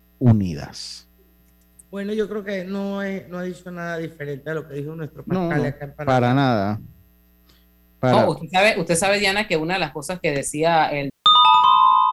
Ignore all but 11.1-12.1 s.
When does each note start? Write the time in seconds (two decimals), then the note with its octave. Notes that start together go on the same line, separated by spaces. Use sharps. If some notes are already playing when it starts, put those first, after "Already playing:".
11.26 D#6
11.35 B5
11.45 A5
11.54 D#6
11.64 C6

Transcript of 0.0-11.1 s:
Unidas. Bueno, yo creo que no, es- no ha dicho nada diferente a lo que dijo nuestro No, Pascal no, acá en Panamá. para nada. Para- No, usted, sabe, usted sabe, Diana, que una de las cosas que decía el